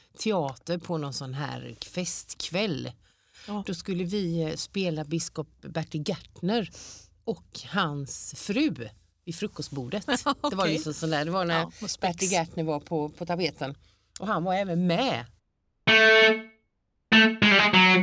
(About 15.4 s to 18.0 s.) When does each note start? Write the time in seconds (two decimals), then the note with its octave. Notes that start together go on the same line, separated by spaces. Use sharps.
15.88 A3
17.13 A3
17.43 G#3
17.51 G3
17.59 G#3
17.74 F#3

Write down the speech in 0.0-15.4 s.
teater på någon sån här festkväll Ja. Då skulle vi eh, spela biskop Bertil Gärtner och hans fru vid frukostbordet. okay. Det var liksom sån där, det var när ja, Bertil Gärtner var på, på tapeten. Och han var även med